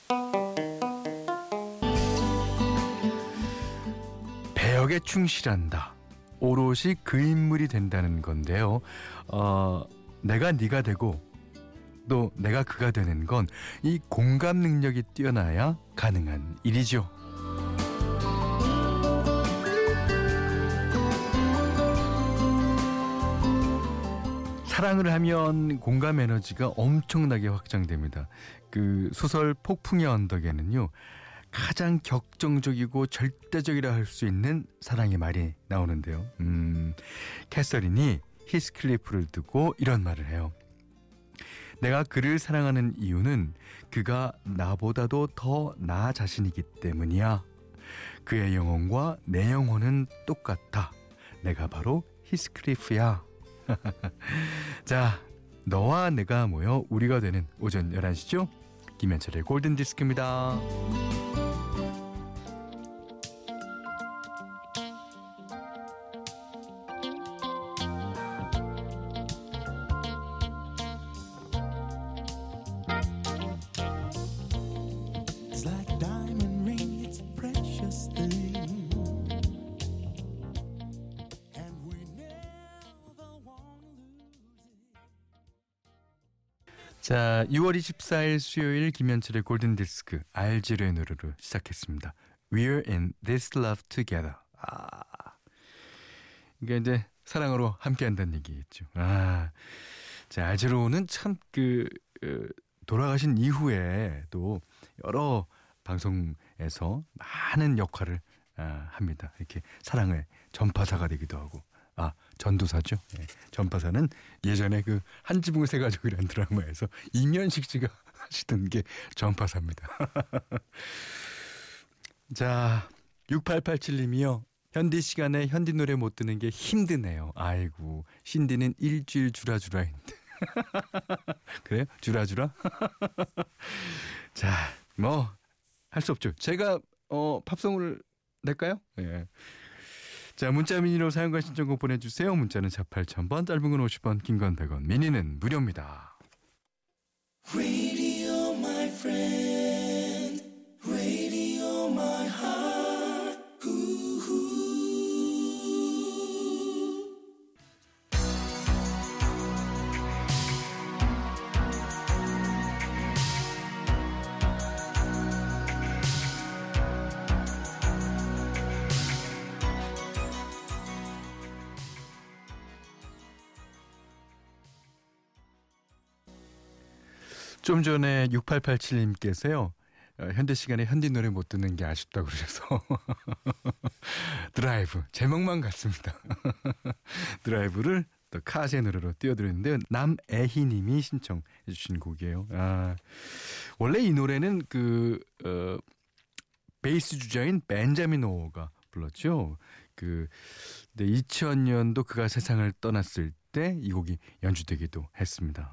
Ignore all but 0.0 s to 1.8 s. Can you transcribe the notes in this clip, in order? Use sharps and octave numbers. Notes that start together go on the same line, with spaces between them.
B3
G3
D#3
B3
D#3
F4
G#3